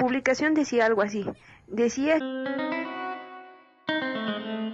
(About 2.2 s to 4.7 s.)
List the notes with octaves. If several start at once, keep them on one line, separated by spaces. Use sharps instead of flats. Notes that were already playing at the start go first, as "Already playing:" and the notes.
Already playing: C4
C#4
D#4
E4
F#4
D#4
C4
A3
G#3
A3